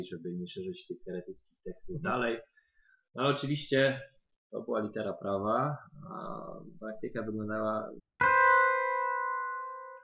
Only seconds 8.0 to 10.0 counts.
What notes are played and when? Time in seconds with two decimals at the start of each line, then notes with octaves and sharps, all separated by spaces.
8.21 B4 C5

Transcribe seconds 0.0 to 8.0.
żeby nie szerzyć tych heretyckich tekstów dalej. No ale oczywiście to była litera prawa, a praktyka wyglądała